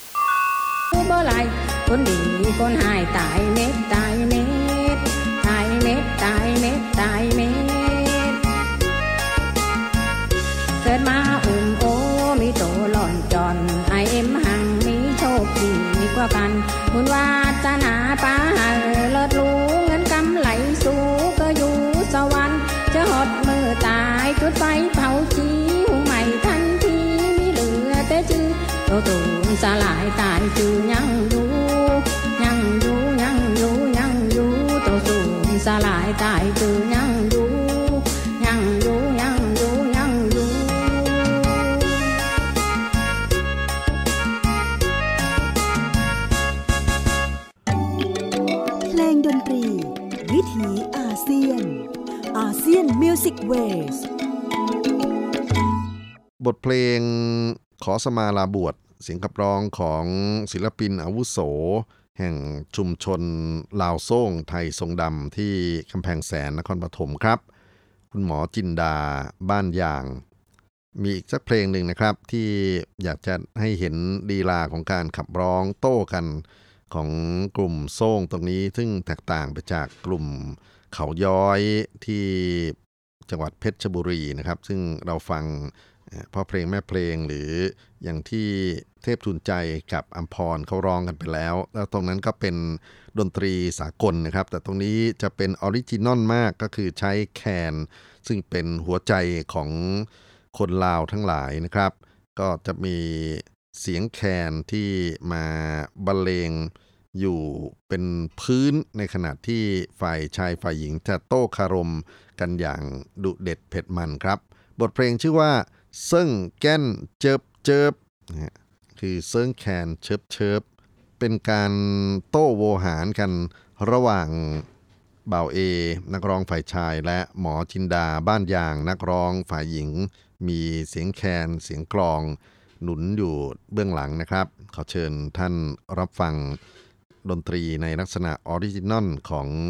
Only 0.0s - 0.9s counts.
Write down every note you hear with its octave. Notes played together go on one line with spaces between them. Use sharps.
D6
C#6
F#6